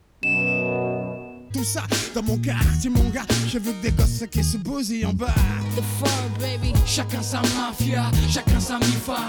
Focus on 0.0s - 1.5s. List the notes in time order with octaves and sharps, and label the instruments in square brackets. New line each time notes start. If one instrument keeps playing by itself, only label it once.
[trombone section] F#2 B2 [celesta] E7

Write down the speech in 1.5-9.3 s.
tout ça. Dans mon quartier, mon gars, j'ai vu que des gosses qui se bousillent en bas. The fur, baby. Chacun sa mafia, chacun sa mifa.